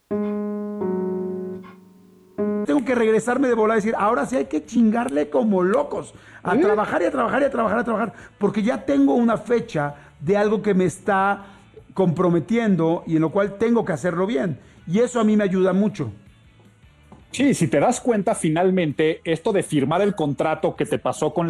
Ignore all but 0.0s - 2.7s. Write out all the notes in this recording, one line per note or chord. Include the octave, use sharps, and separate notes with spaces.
G#3
F#3
G#3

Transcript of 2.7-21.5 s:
tengo que regresarme de volar y decir, ahora sí hay que chingarle como locos, a trabajar y a trabajar y a trabajar, a trabajar, porque ya tengo una fecha de algo que me está comprometiendo y en lo cual tengo que hacerlo bien. Y eso a mí me ayuda mucho. Sí, si te das cuenta, finalmente, esto de firmar el contrato que te pasó con